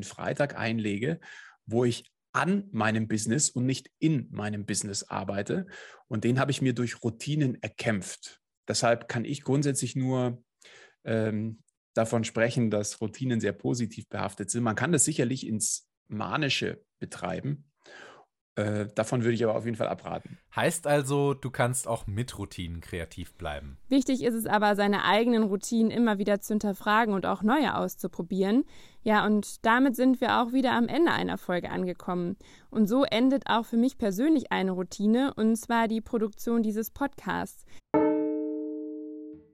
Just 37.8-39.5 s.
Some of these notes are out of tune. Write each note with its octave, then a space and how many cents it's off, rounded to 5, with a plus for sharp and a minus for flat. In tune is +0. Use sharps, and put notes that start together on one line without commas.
D#4 -30 A4 +0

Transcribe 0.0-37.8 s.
Freitag, einlege, wo ich an meinem Business und nicht in meinem Business arbeite. Und den habe ich mir durch Routinen erkämpft. Deshalb kann ich grundsätzlich nur ähm, davon sprechen, dass Routinen sehr positiv behaftet sind. Man kann das sicherlich ins Manische betreiben. Äh, davon würde ich aber auf jeden Fall abraten. Heißt also, du kannst auch mit Routinen kreativ bleiben. Wichtig ist es aber, seine eigenen Routinen immer wieder zu hinterfragen und auch neue auszuprobieren. Ja, und damit sind wir auch wieder am Ende einer Folge angekommen. Und so endet auch für mich persönlich eine Routine, und zwar die Produktion dieses Podcasts.